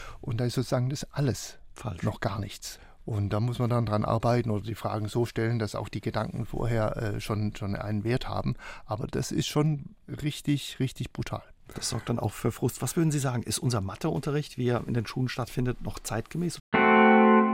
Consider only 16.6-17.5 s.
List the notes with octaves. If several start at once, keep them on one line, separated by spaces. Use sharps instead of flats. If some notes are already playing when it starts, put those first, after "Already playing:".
A3 C4 F#4